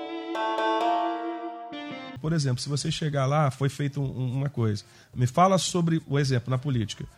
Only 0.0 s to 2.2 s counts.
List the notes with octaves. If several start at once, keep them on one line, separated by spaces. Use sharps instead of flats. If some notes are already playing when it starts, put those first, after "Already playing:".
Already playing: D3 E4
A3
A3
A#3
D4
C4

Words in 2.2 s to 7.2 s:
Por exemplo, se você chegar lá, foi feita um- uma coisa. Me fala sobre o exemplo na política.